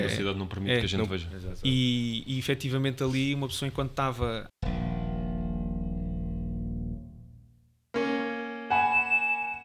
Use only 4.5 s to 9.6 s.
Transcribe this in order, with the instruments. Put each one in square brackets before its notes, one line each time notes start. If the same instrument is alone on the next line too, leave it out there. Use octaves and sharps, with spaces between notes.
[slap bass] D#1 A#1
[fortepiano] A#3 C#4
[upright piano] F#5 G#5 B5 [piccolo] E7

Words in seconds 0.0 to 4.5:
da cidade não permite é, que a gente veja. E, e efetivamente ali, uma pessoa, enquanto estava